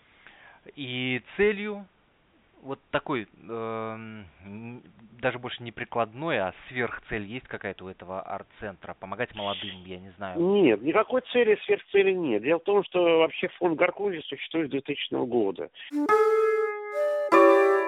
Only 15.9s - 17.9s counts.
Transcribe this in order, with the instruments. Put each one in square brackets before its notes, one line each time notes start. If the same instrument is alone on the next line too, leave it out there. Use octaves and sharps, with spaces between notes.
[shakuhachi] D4
[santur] G#4 [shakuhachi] A4
[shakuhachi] D5
[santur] E4 C#5 D5 [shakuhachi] G4